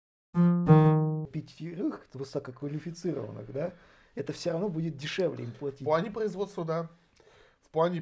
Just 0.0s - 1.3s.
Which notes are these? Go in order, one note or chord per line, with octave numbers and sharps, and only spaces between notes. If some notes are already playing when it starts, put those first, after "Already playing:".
F3
D#3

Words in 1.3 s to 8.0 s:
пятерых высококвалифицированных, да, это все равно будет дешевле им платить. В плане производства, да плане